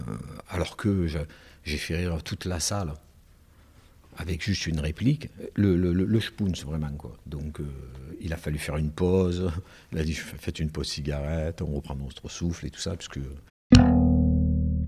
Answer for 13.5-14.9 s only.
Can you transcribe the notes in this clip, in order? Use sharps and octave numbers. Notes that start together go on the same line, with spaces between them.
D#1 F#2 B3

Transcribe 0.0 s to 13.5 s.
alors que j'ai fait rire toute la salle, avec juste une réplique, le, le, le, vraiment. Quoi. Donc, euh, il a fallu faire une pause. Il a dit Faites une pause cigarette, on reprend notre souffle et tout ça, puisque